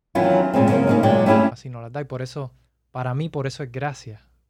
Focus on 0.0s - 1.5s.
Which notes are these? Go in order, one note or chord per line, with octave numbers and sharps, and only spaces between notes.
D#3 E3 F#3 B3 C#4 F4
A#2 C#3 G#3 C4
C#3 F#3 A#3 C#4 C5
C#3 A#3 D#4
A#2 F#3 G#3 D5 G5
A3 C#4 E4 G4 G#4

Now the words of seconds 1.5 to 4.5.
así nos la da. Y por eso, para mí, por eso es gracia.